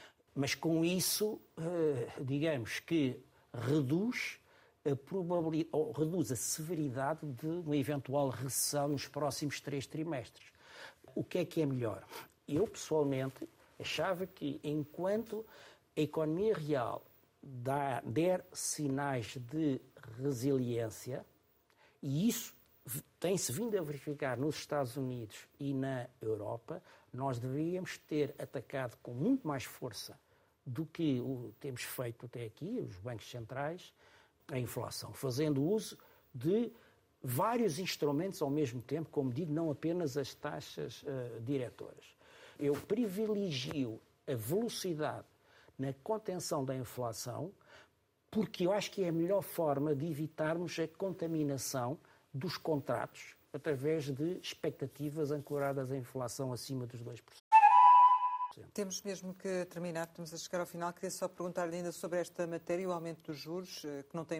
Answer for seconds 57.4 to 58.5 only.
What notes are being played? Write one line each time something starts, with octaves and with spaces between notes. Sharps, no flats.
A5
G#5
B5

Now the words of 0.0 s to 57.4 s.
Mas com isso, eh, digamos que reduz a probabilidade, ou reduz a severidade de uma eventual recessão nos próximos três trimestres. O que é que é melhor? Eu, pessoalmente, achava que enquanto a economia real dá, der sinais de resiliência, e isso tem-se vindo a verificar nos Estados Unidos e na Europa, nós deveríamos ter atacado com muito mais força do que o temos feito até aqui, os bancos centrais, a inflação, fazendo uso de vários instrumentos ao mesmo tempo, como digo, não apenas as taxas uh, diretoras. Eu privilegio a velocidade na contenção da inflação, porque eu acho que é a melhor forma de evitarmos a contaminação dos contratos através de expectativas ancoradas à inflação acima dos 2%.